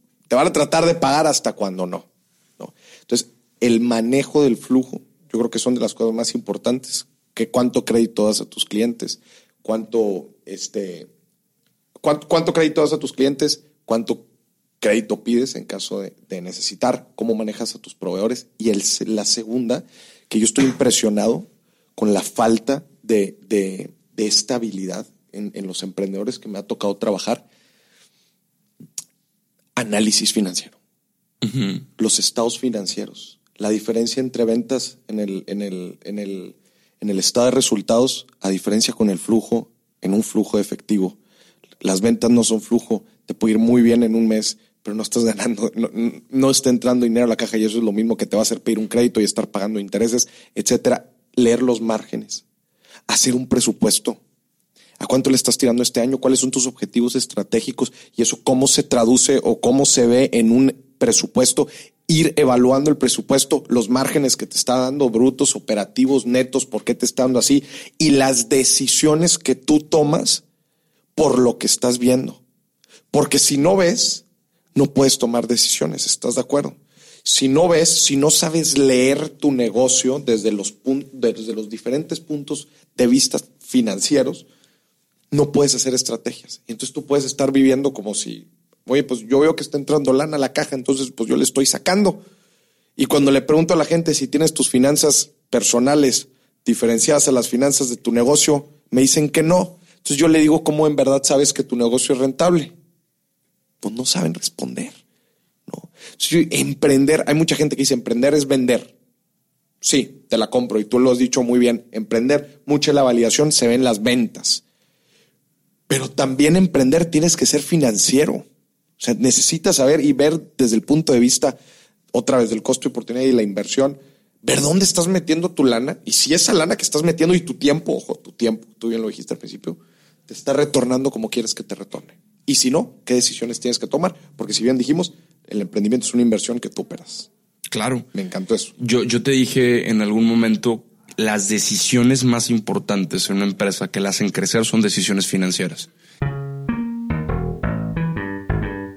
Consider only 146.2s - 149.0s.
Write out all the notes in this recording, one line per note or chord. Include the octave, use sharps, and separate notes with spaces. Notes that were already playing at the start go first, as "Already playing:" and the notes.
C#3
A#3
D#2
E1
A1
E3
G2
G#1
G2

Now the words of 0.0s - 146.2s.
te van a tratar de pagar hasta cuando no, no. Entonces, el manejo del flujo, yo creo que son de las cosas más importantes. Que cuánto crédito das a tus clientes, cuánto, este, cuánto, crédito das a tus clientes, cuánto crédito pides en caso de, necesitar, cómo manejas a tus proveedores. Y el, la segunda, que yo estoy impresionado con la falta de, de, estabilidad en, en, los emprendedores que me ha tocado trabajar. Análisis financiero. Los estados financieros. La diferencia entre ventas en el, en, el, en, el, en el estado de resultados, a diferencia con el flujo, en un flujo efectivo las ventas no son flujo, te puede ir muy bien en un mes, pero no estás ganando, no, está entrando dinero a la caja y eso es lo mismo que te va a hacer pedir un crédito y estar pagando intereses, etcétera. Leer los márgenes, hacer un presupuesto. ¿A cuánto le estás tirando este año? ¿Cuáles son tus objetivos estratégicos? Y eso cómo se traduce o cómo se ve en un presupuesto. Ir evaluando el presupuesto, los márgenes que te está dando, brutos, operativos, netos, por qué te está dando así, y las decisiones que tú tomas por lo que estás viendo. Porque si no ves, no puedes tomar decisiones, ¿estás de acuerdo? Si no ves, si no sabes leer tu negocio desde los, desde los diferentes puntos de vista financieros, no puedes hacer estrategias. Y entonces tú puedes estar viviendo como si, oye, pues yo veo que está entrando lana a la caja, entonces pues yo le estoy sacando. Y cuando le pregunto a la gente si tienes tus finanzas personales diferenciadas a las finanzas de tu negocio, me dicen que no. Entonces yo le digo, ¿cómo en verdad sabes que tu negocio es rentable? Pues no saben responder. ¿no? emprender, hay mucha gente que dice emprender es vender. Sí, te la compro y tú lo has dicho muy bien. Emprender, mucha la validación se ve en las ventas. Pero también emprender tienes que ser financiero. O sea, necesitas saber y ver desde el punto de vista, otra vez, del costo de oportunidad y la inversión, ver dónde estás metiendo tu lana y si esa lana que estás metiendo y tu tiempo, ojo, tu tiempo, tú bien lo dijiste al principio, te está retornando como quieres que te retorne. Y si no, ¿qué decisiones tienes que tomar? Porque si bien dijimos, el emprendimiento es una inversión que tú operas. Claro. Me encantó eso. Yo, yo te dije en algún momento, las decisiones más importantes en una empresa que la hacen crecer son decisiones financieras.